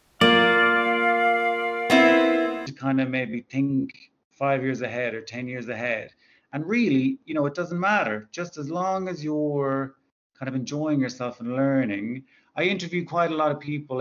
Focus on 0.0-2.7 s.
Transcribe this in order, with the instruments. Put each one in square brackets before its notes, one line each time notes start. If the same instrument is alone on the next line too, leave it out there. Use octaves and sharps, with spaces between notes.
[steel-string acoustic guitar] A#3 [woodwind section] F4 F5 [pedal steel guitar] D5
[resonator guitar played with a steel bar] B3 C4 E4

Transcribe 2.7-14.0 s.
to kind of maybe think five years ahead or 10 years ahead. And really, you know, it doesn't matter. Just as long as you're kind of enjoying yourself and learning. I interview quite a lot of people